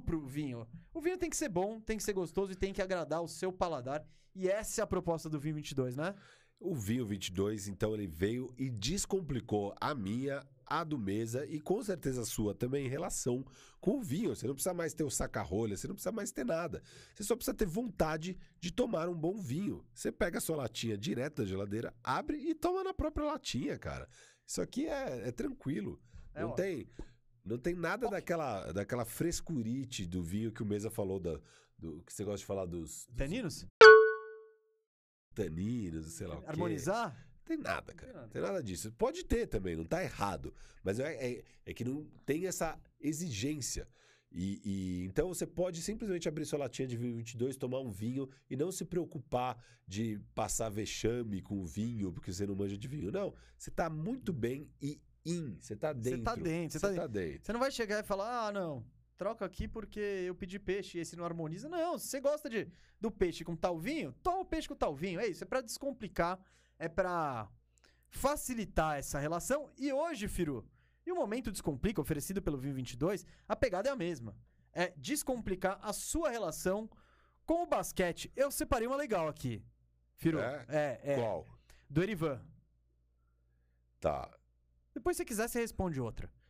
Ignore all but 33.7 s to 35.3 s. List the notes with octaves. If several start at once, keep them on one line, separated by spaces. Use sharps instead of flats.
A4 C#6 F#6